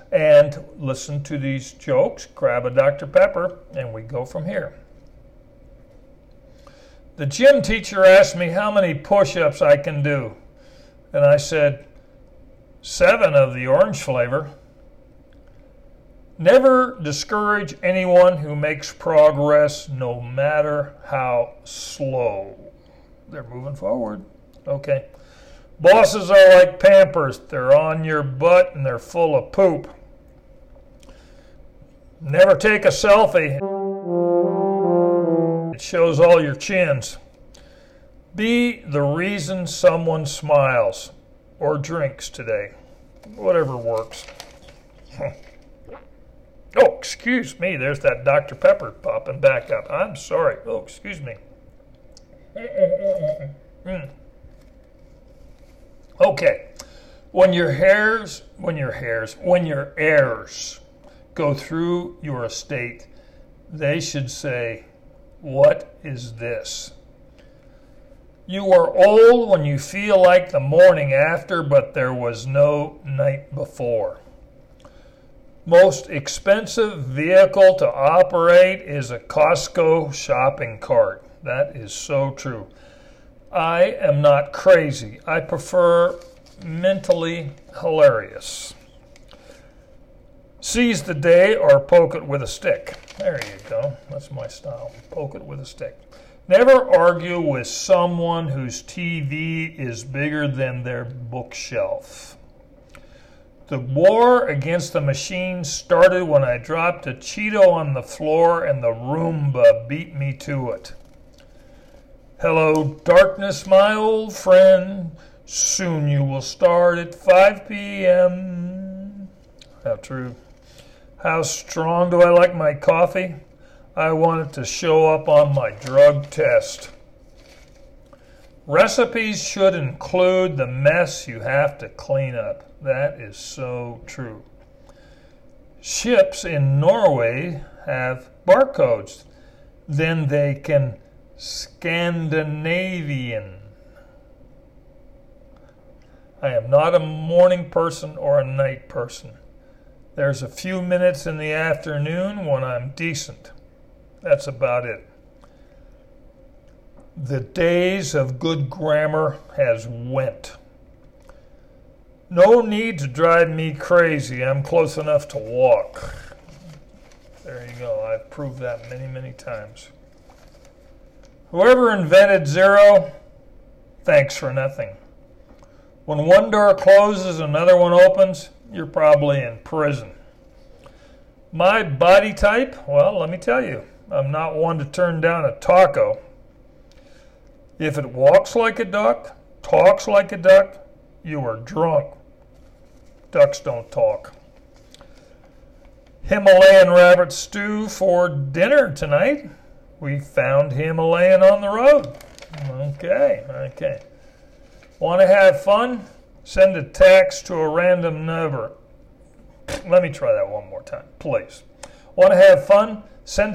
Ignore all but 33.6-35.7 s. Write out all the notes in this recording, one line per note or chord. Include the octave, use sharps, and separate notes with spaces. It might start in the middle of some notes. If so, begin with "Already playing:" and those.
Already playing: G3
F3
G3
F3
E3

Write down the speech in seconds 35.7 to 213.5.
It shows all your chins. Be the reason someone smiles or drinks today. Whatever works. oh, excuse me. There's that Dr. Pepper popping back up. I'm sorry. Oh, excuse me. Mm. Okay when your hairs, when your hairs, when your heirs go through your estate, they should say, What is this? You are old when you feel like the morning after, but there was no night before. Most expensive vehicle to operate is a Costco shopping cart. That is so true. I am not crazy. I prefer mentally hilarious. Seize the day or poke it with a stick. There you go. That's my style. Poke it with a stick. Never argue with someone whose TV is bigger than their bookshelf. The war against the machine started when I dropped a Cheeto on the floor and the Roomba beat me to it. Hello, darkness, my old friend. Soon you will start at 5 p.m. How true. How strong do I like my coffee? I want it to show up on my drug test. Recipes should include the mess you have to clean up. That is so true. Ships in Norway have barcodes. Then they can Scandinavian I am not a morning person or a night person. There's a few minutes in the afternoon when I'm decent. That's about it. The days of good grammar has went. No need to drive me crazy. I'm close enough to walk. There you go. I've proved that many, many times. Whoever invented zero, thanks for nothing. When one door closes, another one opens, you're probably in prison. My body type, well, let me tell you, I'm not one to turn down a taco. If it walks like a duck, talks like a duck, you are drunk. Ducks don't talk. Himalayan rabbit stew for dinner tonight. We found Himalayan on the road. Okay, okay. Want to have fun? Send a text to a random number. Let me try that one more time, please. Want to have fun? Send